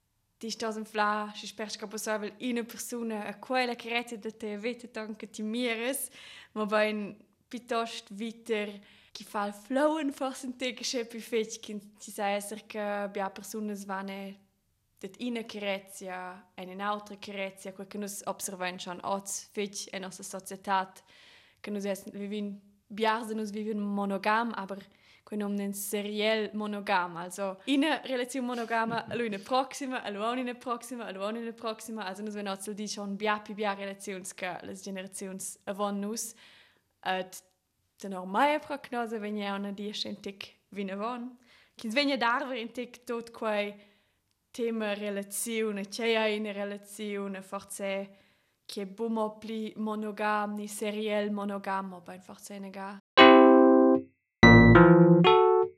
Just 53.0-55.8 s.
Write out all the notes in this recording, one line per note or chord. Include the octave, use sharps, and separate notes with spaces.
C4 E4 G4 C5
A1 A#2 B6
E3 F3
F#4 A4